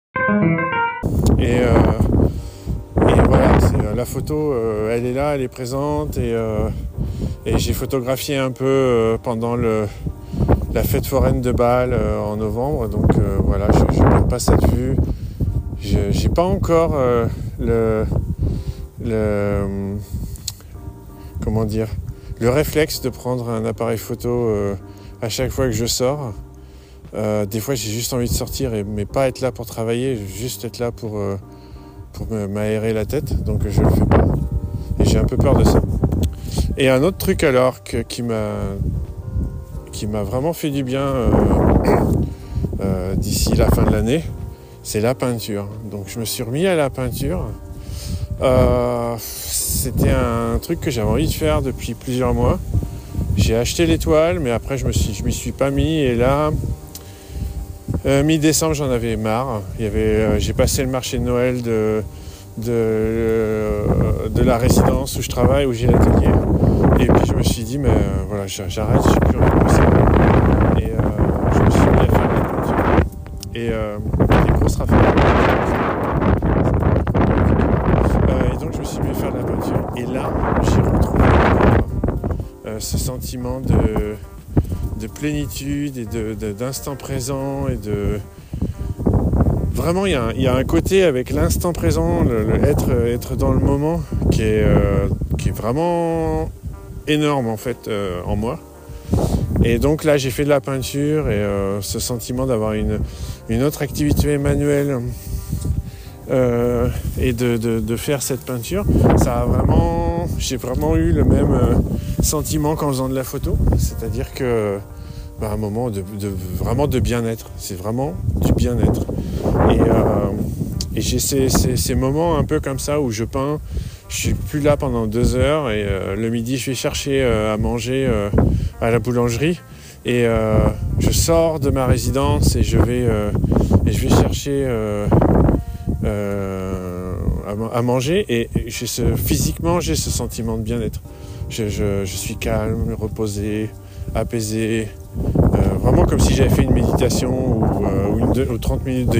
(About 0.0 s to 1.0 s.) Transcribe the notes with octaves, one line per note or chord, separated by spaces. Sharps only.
C5
G#3
E3
C5
A#4
B4